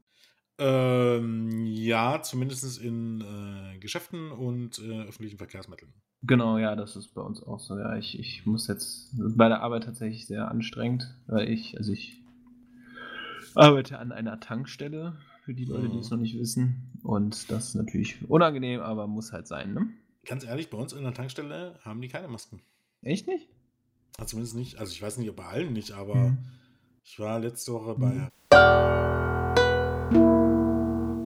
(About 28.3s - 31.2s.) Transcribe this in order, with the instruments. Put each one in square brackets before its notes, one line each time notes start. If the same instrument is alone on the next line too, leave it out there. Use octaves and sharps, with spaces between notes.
[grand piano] E1 F#5 F6 [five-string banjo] D5 G5
[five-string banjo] B4
[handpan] A#3 E4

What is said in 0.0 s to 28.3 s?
Ähm, ja, zumindest in äh, Geschäften und äh, öffentlichen Verkehrsmitteln. Genau, ja, das ist bei uns auch so. Ja, ich, ich muss jetzt bei der Arbeit tatsächlich sehr anstrengend, weil ich, also ich arbeite an einer Tankstelle, für die Leute, die es mhm. noch nicht wissen. Und das ist natürlich unangenehm, aber muss halt sein, ne? Ganz ehrlich, bei uns in der Tankstelle haben die keine Masken. Echt nicht? Ja, zumindest nicht. Also ich weiß nicht, ob bei allen nicht, aber mhm. ich war letzte Woche bei mhm.